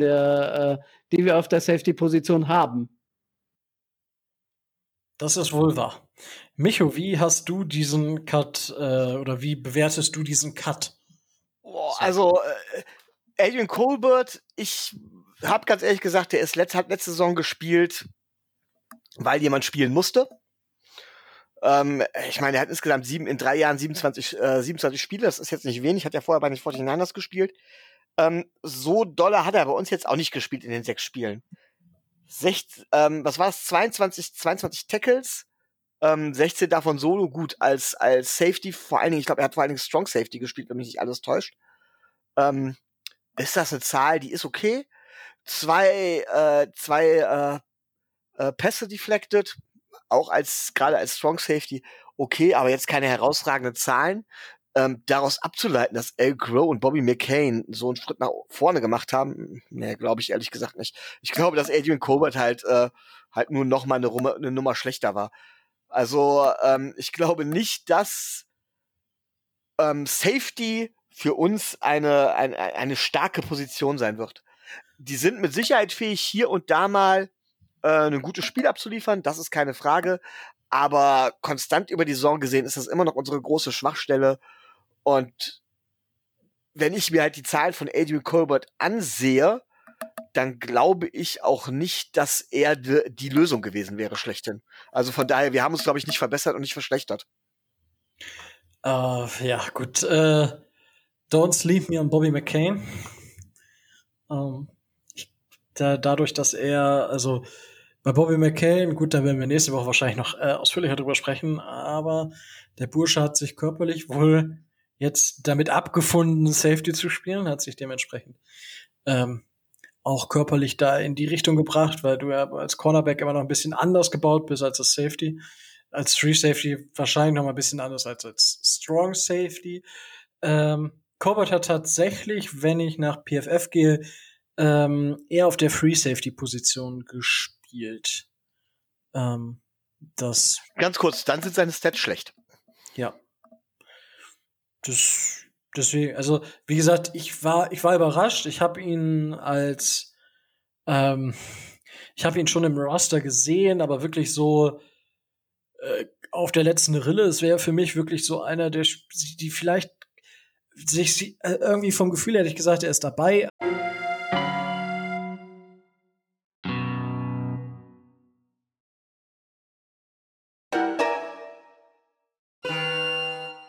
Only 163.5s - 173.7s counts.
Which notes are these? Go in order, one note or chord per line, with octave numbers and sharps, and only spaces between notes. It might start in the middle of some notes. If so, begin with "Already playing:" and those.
A#2 F3 F#3 F5
D2 F#3 C#4 B5 D6
F#2 B2
G3 E4 A#4 F#5
A#4 D5 E5 G#5
D#3 B4 F6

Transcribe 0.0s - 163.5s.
der, äh, die wir auf der Safety-Position haben. Das ist wohl wahr. Micho, wie hast du diesen Cut äh, oder wie bewertest du diesen Cut? Boah, also äh, Adrian Colbert, ich habe ganz ehrlich gesagt, der ist letzt, hat letzte Saison gespielt, weil jemand spielen musste. Ähm, ich meine, er hat insgesamt sieben, in drei Jahren 27, äh, 27 Spiele, das ist jetzt nicht wenig, hat ja vorher bei den 49ers gespielt. Ähm, so doller hat er bei uns jetzt auch nicht gespielt in den sechs Spielen. Sech, ähm, was war es? 22, 22 Tackles, ähm, 16 davon solo gut als, als Safety, vor allen Dingen, ich glaube, er hat vor allen Dingen Strong Safety gespielt, wenn mich nicht alles täuscht. Ähm, ist das eine Zahl, die ist okay? Zwei, äh, zwei äh, äh, Pässe deflected, auch als gerade als Strong Safety okay, aber jetzt keine herausragenden Zahlen. Ähm, daraus abzuleiten, dass Al Grow und Bobby McCain so einen Schritt nach vorne gemacht haben, ne, glaube ich ehrlich gesagt nicht. Ich glaube, dass Adrian Colbert halt äh, halt nur noch mal eine, Nummer, eine Nummer schlechter war. Also ähm, ich glaube nicht, dass ähm, Safety für uns eine, eine, eine starke Position sein wird. Die sind mit Sicherheit fähig, hier und da mal äh, ein gutes Spiel abzuliefern, das ist keine Frage. Aber konstant über die Saison gesehen ist das immer noch unsere große Schwachstelle. Und wenn ich mir halt die Zahlen von Adrian Colbert ansehe, dann glaube ich auch nicht, dass er die Lösung gewesen wäre, schlechthin. Also von daher, wir haben uns, glaube ich, nicht verbessert und nicht verschlechtert. Uh, ja, gut. Uh, don't sleep me on Bobby McCain. Um, ähm, ich, da, dadurch, dass er, also bei Bobby McCain, gut, da werden wir nächste Woche wahrscheinlich noch äh, ausführlicher drüber sprechen, aber der Bursche hat sich körperlich wohl jetzt damit abgefunden, Safety zu spielen, hat sich dementsprechend ähm, auch körperlich da in die Richtung gebracht, weil du ja als Cornerback immer noch ein bisschen anders gebaut bist als das Safety. Als Free Safety wahrscheinlich noch mal ein bisschen anders als als Strong Safety. Ähm, Corbett hat tatsächlich, wenn ich nach PFF gehe, ähm, eher auf der Free Safety Position gespielt gespielt. Ähm, das Ganz kurz, dann sind seine Stats schlecht. Ja. Das, deswegen, also wie gesagt, ich war, ich war überrascht. Ich habe ihn als, ähm, ich habe ihn schon im Roster gesehen, aber wirklich so äh, auf der letzten Rille. Es wäre für mich wirklich so einer, der, die vielleicht sich äh, irgendwie vom Gefühl hätte ich gesagt, er ist dabei,